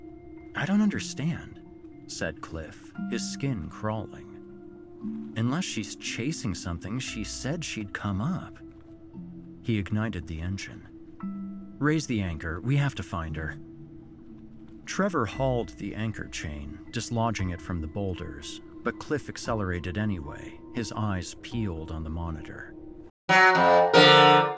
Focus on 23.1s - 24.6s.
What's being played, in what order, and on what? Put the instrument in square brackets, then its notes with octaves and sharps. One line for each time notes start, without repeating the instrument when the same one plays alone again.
[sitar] F#3
F2
D3 F3 A#4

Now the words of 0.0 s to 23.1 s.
I don't understand, said Cliff, his skin crawling. Unless she's chasing something, she said she'd come up. He ignited the engine. Raise the anchor, we have to find her. Trevor hauled the anchor chain, dislodging it from the boulders, but Cliff accelerated anyway, his eyes peeled on the monitor.